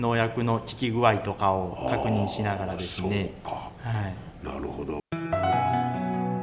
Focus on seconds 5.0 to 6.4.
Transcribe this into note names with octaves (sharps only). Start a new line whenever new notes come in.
E3
F#2 E5
F#5
B2 G#5
B3
F#3
B2